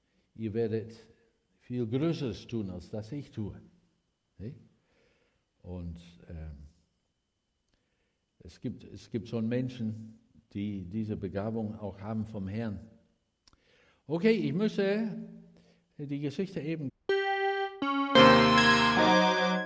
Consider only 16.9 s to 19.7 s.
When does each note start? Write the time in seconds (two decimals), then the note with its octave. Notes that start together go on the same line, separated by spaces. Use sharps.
17.09 G4
17.82 C#4
18.15 D#2 C3 A#3 C5 C6 E6
18.58 A#5 G#6
18.97 F#3 D#4 C5 D6